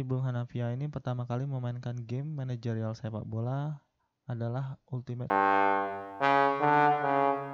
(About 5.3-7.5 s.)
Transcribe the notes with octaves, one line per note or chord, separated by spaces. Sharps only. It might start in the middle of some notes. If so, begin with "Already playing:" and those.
Already playing: G2
C#3
D3
C#3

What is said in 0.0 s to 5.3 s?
Bung Hanafia ini pertama kali memainkan game manajerial sepak bola adalah Ultimate